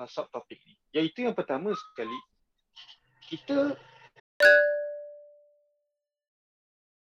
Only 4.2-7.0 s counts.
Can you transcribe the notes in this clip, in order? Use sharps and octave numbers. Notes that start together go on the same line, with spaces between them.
D5 F#6 G#6